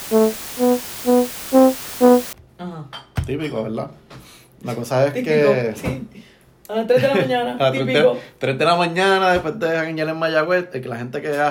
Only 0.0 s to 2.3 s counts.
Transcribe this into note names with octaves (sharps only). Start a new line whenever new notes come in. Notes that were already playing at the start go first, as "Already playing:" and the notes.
A3
B3
B3
C4
B3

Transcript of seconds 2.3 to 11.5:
Ajá. Típico, ¿verdad? La cosa es Típico, que... sí. A las 3 de la mañana, A 3 típico. de, 3 de la mañana, después de janguear en Mayagüez, que la gente que ha